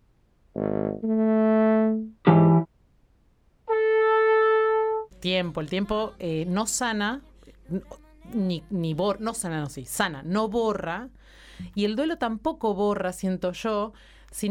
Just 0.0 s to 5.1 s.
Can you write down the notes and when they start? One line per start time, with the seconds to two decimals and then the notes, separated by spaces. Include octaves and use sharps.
0.55 G#1
1.04 A3
2.27 G#2 E3 E4 G4
3.70 A4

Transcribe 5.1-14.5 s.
tiempo. El tiempo eh, no sana, ni, ni borra, no sana, no sí, sana, no borra. Y el duelo tampoco borra, siento yo. Sin